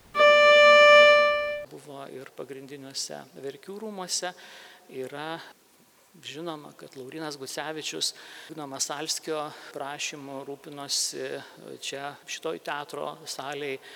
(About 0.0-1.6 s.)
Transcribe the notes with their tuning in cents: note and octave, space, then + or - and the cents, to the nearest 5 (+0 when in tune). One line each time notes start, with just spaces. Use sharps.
D5 +5